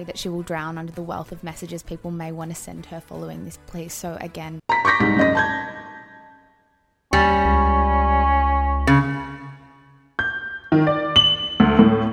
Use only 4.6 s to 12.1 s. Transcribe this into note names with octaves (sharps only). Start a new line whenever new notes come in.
A#5 B6
C#6 D6 G6 A#6 B6
C2 G#2 B6
F#2 D#5 A#6
A5 G6 G#6
D#2 G3 C#4
C#2
C#3
G6
D#3
D5
F#7
D2
A2